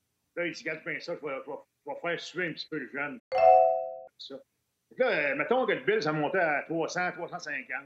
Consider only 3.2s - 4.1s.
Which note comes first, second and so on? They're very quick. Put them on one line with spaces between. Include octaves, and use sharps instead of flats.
C5 F#5 E5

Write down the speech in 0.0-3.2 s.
là, il dit, regarde bien ça, je, vais, faire suer un petit peu le jeune,